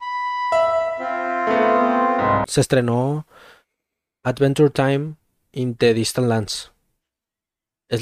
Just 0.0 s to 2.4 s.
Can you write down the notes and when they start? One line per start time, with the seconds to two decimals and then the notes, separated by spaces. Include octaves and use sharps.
0.01 B5
0.52 E5
0.99 C4 F4
1.47 A3 B3
2.19 C2 G#2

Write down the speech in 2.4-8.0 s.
se estrenó Adventure Time in the Distant Lands. Es